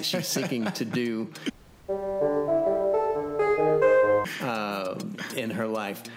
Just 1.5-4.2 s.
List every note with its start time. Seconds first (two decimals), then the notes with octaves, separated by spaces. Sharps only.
1.88 G3
2.21 D3
2.48 E4
2.66 G3
2.93 A4
3.15 D3
3.39 G#4
3.58 D#3
3.82 C5
4.03 G#2